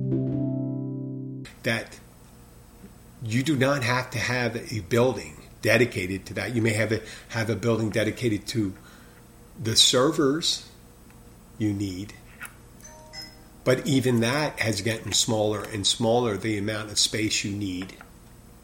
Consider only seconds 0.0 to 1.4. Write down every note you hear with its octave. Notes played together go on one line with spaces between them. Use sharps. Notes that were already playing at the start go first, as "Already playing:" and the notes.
Already playing: C3 G3
C4 E4
E4
D4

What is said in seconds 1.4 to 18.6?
that you do not have to have a building dedicated to that. You may have a, have a building dedicated to the servers you need but even that has gotten smaller and smaller the amount of space you need